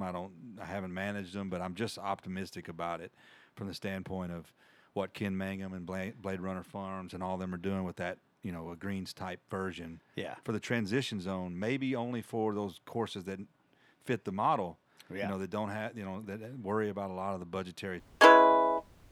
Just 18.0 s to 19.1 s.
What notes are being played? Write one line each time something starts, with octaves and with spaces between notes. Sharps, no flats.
G#3 C#4 E4 B4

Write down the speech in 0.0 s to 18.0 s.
I don't. I haven't managed them, but I'm just optimistic about it from the standpoint of what Ken Mangum and Blade Runner Farms and all them are doing with that. You know, a greens type version. Yeah. For the transition zone, maybe only for those courses that fit the model. Yeah. You know, that don't have, you know, that worry about a lot of the budgetary